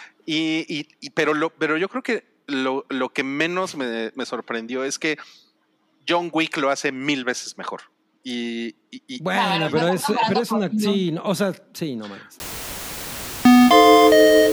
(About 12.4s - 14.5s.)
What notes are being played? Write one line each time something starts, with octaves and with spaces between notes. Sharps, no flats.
B3
D#4 A4 C5 F5 C6
D#5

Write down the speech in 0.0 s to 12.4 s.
Y, y, y pero, lo, pero yo creo que lo, lo que menos me, me, sorprendió es que John Wick lo hace mil veces mejor. Y, y bueno, pero es, pero es una sí, no, o sea, sí, no más.